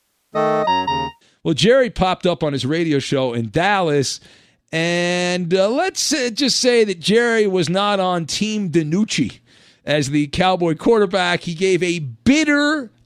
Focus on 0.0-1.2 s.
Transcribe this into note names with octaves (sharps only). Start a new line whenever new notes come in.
D#3 A3 A4 D#5
F#2 F#3 A#5
D#2 C#3 A#5